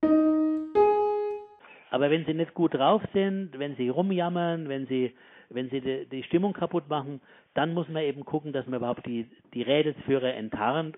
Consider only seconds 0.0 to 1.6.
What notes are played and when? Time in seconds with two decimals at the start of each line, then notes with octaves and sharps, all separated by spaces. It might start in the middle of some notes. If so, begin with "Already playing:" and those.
0.03 D#4
0.75 G#4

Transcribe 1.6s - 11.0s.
Aber wenn sie nicht gut drauf sind, wenn sie rumjammern, wenn sie wenn sie die, die Stimmung kaputt machen, dann muss man eben gucken, dass man überhaupt die die Rädelsführer enttarnt